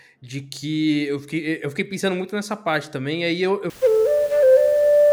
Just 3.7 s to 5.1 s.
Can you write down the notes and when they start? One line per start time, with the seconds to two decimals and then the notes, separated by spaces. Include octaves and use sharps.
3.82 C5
3.87 A4
4.06 D5
4.30 D5
4.43 C5
4.57 D5